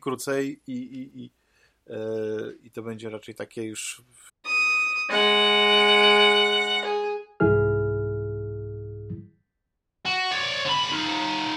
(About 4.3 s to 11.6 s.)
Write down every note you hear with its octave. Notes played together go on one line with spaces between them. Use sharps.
D#6
G#3 F#5
G#4
C2 G#2 E3 E4 G#4 F6
F#4
C#5 D5
D3 B5
D#4 F4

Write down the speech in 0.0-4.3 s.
krócej i, i, i, yy, i to będzie raczej takie już